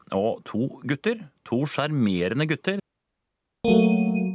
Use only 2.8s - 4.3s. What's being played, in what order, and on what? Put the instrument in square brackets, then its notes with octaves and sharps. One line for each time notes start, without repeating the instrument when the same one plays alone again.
[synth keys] F#3 D#7 [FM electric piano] A3 A#3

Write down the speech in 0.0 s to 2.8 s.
Og to gutter. To sjarmerende gutter.